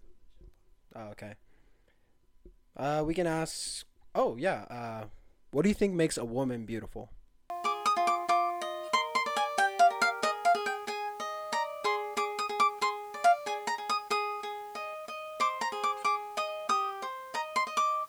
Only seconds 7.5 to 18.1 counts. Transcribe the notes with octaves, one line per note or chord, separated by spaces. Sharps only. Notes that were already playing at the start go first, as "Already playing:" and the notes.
Already playing: F4
G#4 D6
D#6
F4
D6
F4 D6
D#5
A#4 C6
C6
D5
G#5
G4 G5
F5
A#4
F5
G#4 D#5
F5
G#4
G5
G#4 G#5
D#5
D5 A#5
G#4 C6
G#4 D6
D#6
G#4
D6
G#4 C6
D5
F5
G#4 G#5
A#5
G#4
D#6
G#4 D#6
G#4
D#5
D#5
C5 D6
A#5
G#4
D6
G#4 D6
D#5 D#6
G4 D#6
C5
D#5 A#5
C6
D#5
D6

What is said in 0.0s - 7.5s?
Oh, okay. Uh, we can ask. Oh, yeah. Uh, what do you think makes a woman beautiful?